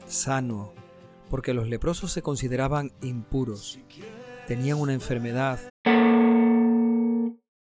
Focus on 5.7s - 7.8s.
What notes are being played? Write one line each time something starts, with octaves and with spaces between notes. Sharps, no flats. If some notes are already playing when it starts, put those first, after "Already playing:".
A#3 A4 C#5 F#5